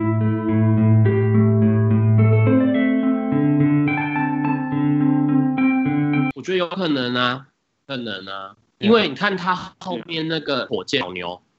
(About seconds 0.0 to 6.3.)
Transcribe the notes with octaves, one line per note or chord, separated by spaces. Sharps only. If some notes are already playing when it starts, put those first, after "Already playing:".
Already playing: A2 E4
A3
A2
A2
A2 G4
A3
A2
A2
A3 A4
A4
C4 C5
D5
A3 E5
C4
D3
D3
D3 G5
A5
G5
C4 A5
C4 A5
D3
C4
C4
C4 G5
D3
C4 G5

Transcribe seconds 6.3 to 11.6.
我觉得有可能啊，可能啊，因为你看他后面那个火箭老牛，